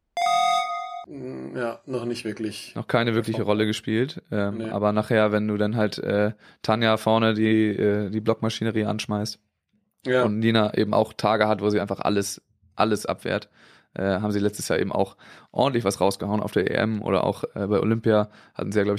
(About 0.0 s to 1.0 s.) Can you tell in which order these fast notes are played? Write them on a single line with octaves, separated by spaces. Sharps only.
F5 F#5 D#6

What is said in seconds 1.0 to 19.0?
Mm, Ja, noch nicht wirklich. Noch keine wirkliche. Rolle gespielt. Ähm, Nee. Aber nachher, wenn du dann halt äh, Tanja vorne die, äh, die Blockmaschinerie anschmeißt Ja, und Nina eben auch Tage hat, wo sie einfach alles, alles abwehrt, äh, haben sie letztes Jahr eben auch ordentlich was rausgehauen auf der EM oder auch äh, bei Olympia hatten sie ja, glaube